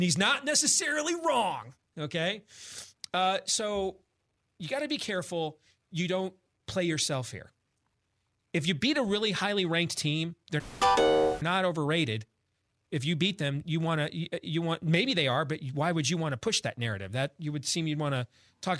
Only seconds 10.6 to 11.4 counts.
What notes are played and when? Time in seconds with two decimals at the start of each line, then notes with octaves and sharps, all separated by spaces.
10.82 G4 B4 A5
10.97 D#2 F#5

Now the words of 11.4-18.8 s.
not overrated. If you beat them, you want to you, want maybe they are, but why would you want to push that narrative? That you would seem you'd want to talk